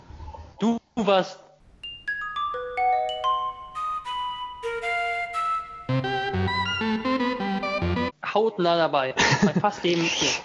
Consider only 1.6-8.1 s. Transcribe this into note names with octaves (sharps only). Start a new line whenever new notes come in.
F7
G#6
D#6
D6
B4
F#5
D#5
F#7
C6
D#6
B5
A#4
F5
E6
C3
G4
F#2
B5
F6
A3
C4
B3
G3
D5
F2
B3